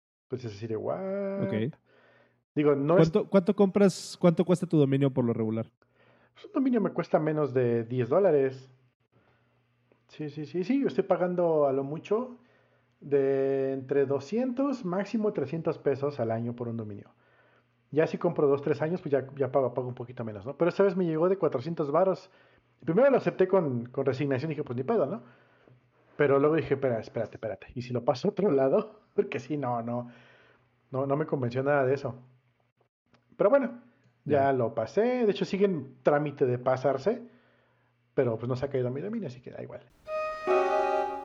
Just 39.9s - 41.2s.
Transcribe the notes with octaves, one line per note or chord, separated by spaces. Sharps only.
D#5
C#4 F#4 G4 E5